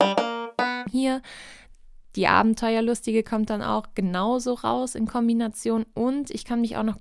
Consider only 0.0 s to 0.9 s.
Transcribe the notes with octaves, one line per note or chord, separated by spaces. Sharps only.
G3
A#3
B3